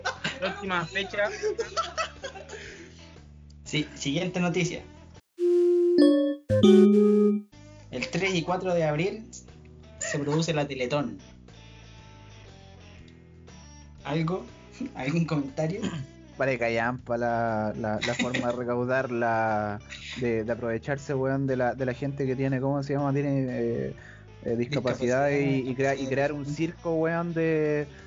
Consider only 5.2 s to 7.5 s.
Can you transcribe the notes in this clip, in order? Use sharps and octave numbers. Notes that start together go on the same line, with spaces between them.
F4
D4 C#5
G#2 C5
G#3 F#4 G4
G#4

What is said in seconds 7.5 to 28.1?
El 3 y 4 de abril se produce la Teletón. ¿Algo? ¿Algún comentario? Vale, callampa la, la, la forma de recaudar, la, de, de aprovecharse, weón, de la, de la gente que tiene, ¿cómo se llama? Tiene eh, eh, discapacidad y, y, crea- y crear un circo, weón, de,